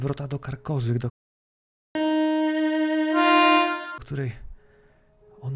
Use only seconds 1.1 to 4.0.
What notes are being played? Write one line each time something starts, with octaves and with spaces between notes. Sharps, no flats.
D#4
F4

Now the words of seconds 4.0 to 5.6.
której on